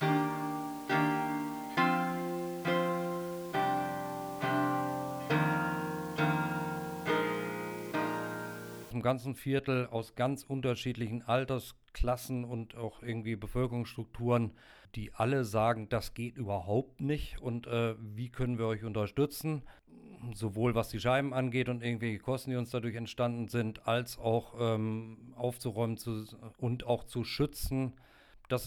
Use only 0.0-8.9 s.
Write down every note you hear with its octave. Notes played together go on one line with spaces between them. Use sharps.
D#3 A#3 D4 G4
D#3 A#3 D4 G4
F3 C4 F4 C5
F3 C4 F4 C5
F2 C3 G3 D4 G4
F2 C3 G3 D4 G4
F2 D#3 A#3
F2 D#3 A#3
A#2 F3 G#3 D#4 A#4
A#2 F3 G#3 D#4 A#4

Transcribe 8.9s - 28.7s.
dem ganzen Viertel, aus ganz unterschiedlichen Altersklassen und auch irgendwie Bevölkerungsstrukturen, die alle sagen, das geht überhaupt nicht und äh, wie können wir euch unterstützen, sowohl was die Scheiben angeht und irgendwelche Kosten, die uns dadurch entstanden sind, als auch ähm, aufzuräumen zu, und auch zu schützen. Das